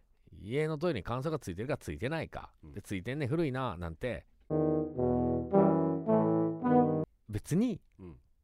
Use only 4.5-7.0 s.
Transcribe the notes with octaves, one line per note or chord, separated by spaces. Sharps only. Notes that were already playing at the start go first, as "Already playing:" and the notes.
Already playing: E2 D#3
E2 B2
F#2 E3 G3
A2 E3 A3
G2 D#3 B3